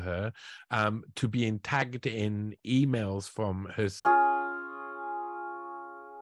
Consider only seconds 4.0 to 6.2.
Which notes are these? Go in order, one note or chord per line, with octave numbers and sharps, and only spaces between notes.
C#4 F4 G#4